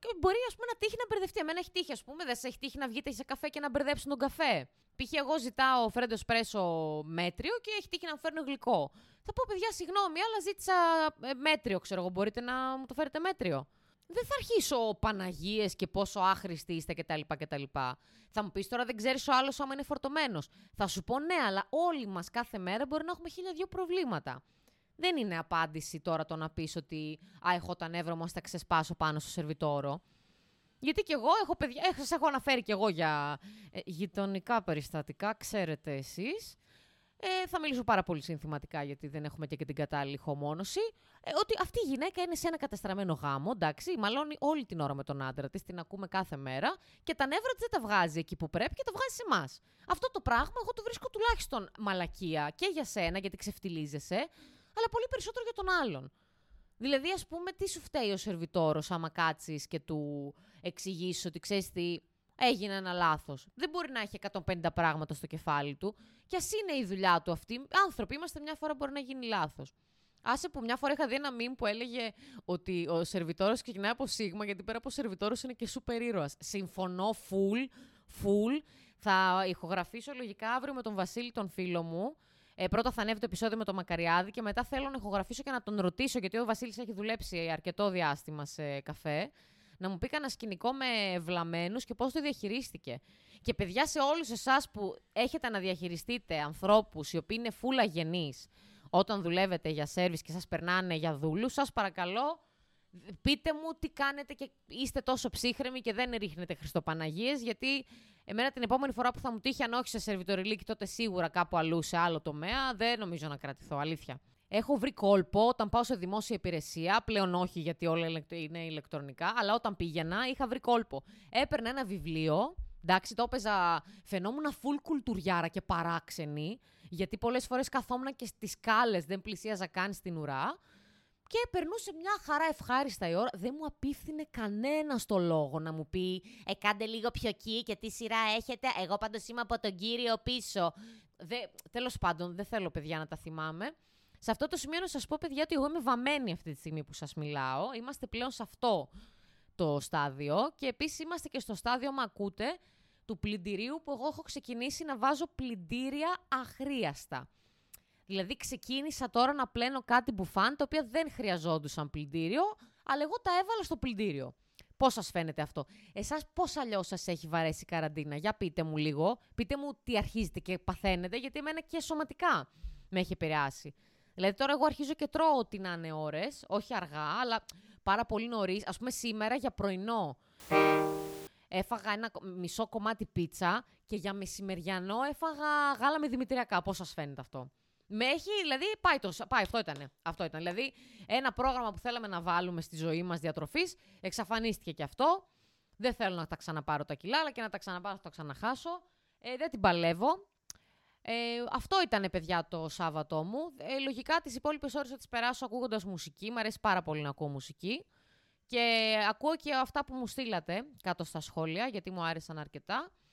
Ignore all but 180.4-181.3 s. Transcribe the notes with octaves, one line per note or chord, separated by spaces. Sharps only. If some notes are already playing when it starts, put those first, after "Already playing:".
D#3 G3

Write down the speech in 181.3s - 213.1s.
έφαγα ένα μισό κομμάτι πίτσα και για μεσημεριανό έφαγα γάλα με δημητριακά. Πώς σας φαίνεται αυτό; Με έχει, δηλαδή, πάει, το, πάει αυτό ήταν. Αυτό ήταν. Δηλαδή, ένα πρόγραμμα που θέλαμε να βάλουμε στη ζωή μας διατροφής, εξαφανίστηκε και αυτό. Δεν θέλω να τα ξαναπάρω τα κιλά, αλλά και να τα ξαναπάρω θα τα ξαναχάσω. Ε, δεν την παλεύω. Ε, αυτό ήταν, παιδιά, το Σάββατό μου. Ε, λογικά τις υπόλοιπες ώρες θα τις περάσω ακούγοντας μουσική. Μ' αρέσει πάρα πολύ να ακούω μουσική. Και ακούω και αυτά που μου στείλατε κάτω στα σχόλια, γιατί μου άρεσαν αρκετά.